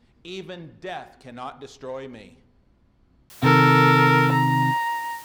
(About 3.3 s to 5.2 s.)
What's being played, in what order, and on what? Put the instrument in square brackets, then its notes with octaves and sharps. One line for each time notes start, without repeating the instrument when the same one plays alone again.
[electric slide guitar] C3 D#3 [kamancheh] A4 A#4
[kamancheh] A#5